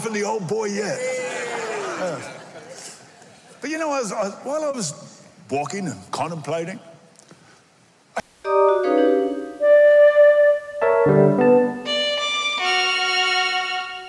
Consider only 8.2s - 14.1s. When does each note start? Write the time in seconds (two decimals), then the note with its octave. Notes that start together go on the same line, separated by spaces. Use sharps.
8.45 G4 D5 D#5 A#5 D6 D#6
8.69 F#4
8.83 C#4 D#4 G#4 B4 C#5 F5
8.98 D4 G4
9.61 D5
10.82 A#4 C#5 E5 A5
11.06 D3 G3
11.38 B3 A5
11.86 D5
12.19 D6
12.60 F#4 F6